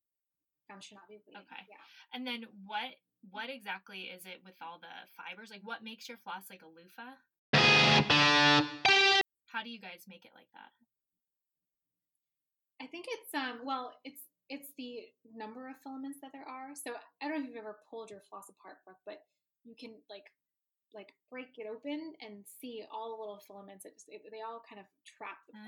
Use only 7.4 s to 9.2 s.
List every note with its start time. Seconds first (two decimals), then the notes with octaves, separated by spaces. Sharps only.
7.54 D2 G#4
8.10 D3
8.86 G4 G5